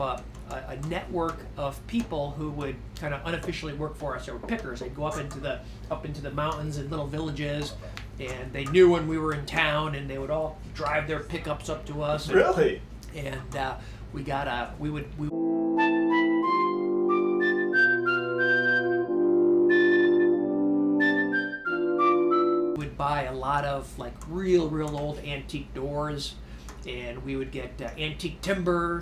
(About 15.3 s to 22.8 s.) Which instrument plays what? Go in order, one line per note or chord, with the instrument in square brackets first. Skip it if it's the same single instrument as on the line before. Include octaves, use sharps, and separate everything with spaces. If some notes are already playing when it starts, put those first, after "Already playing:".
Already playing: [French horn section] E3 A3 C4 E4
[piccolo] A5
B5
[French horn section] D3 G3 B3 F4 [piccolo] C6
[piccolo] D6
A6
[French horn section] B2 B3 F4 [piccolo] G6
[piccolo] F6
G6
[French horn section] B2 G3 D4 F4
[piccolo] A6
[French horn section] C3 G3 B3 D4
[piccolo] A6
G6
[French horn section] E3 B3 D4 F4 [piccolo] F6
[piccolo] D6
E6